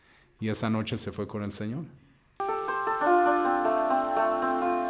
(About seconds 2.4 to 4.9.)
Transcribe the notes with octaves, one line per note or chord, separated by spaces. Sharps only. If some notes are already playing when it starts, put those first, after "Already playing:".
Already playing: G4
A4
C5
A4
D4
F4
D4
C4
A3
C4
A3
C4
F4